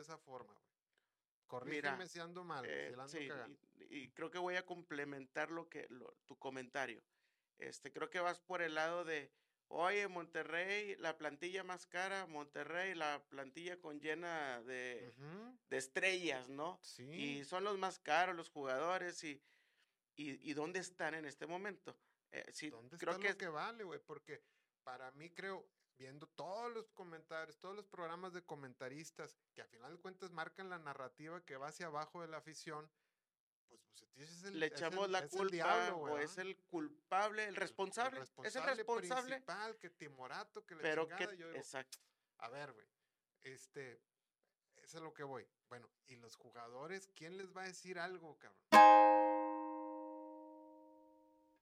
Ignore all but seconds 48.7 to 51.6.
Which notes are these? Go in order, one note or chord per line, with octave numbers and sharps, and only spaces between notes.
D#4 C5 G#5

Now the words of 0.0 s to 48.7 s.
esa forma, güey. Corrígeme si ando mal, güey, Eh, si sí, y, y creo que voy a complementar lo que lo- tu comentario. Este, creo que vas por el lado de, oye, Monterrey, la plantilla más cara, Monterrey, la plantilla con llena de, estrellas, ¿no? Sí. Y son los más caros los jugadores y, y, y dónde están en este momento. Eh, sí, ¿Dónde creo está que, lo que vale, güey? Porque para mí creo, viendo todos los comentarios, todos los programas de comentaristas, que a final de cuentas marcan la narrativa que va hacia abajo de la afición, pues Bucetich es el le echamos el- la culpa diablo, o es el culpable, el El- responsable, es el responsable, principal, que Timorato, que la pero que, chingada, yo digo, exacto. a ver, güey, este, eso es a lo que voy. Bueno, y los jugadores, ¿quién les va a decir algo, cabrón?